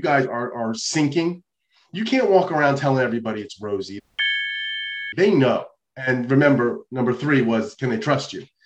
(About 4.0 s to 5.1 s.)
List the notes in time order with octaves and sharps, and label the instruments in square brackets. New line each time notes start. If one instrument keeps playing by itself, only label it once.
[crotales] G#6 A6 C#7 G7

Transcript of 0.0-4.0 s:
guys are, are sinking, you can't walk around telling everybody it's rosy.